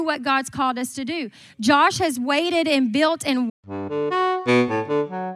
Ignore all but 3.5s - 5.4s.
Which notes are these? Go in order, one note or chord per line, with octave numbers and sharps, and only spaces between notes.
G2
D3
F#4
B2
A2
D3
F#3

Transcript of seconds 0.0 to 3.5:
what God's called us to do. Josh has waited and built and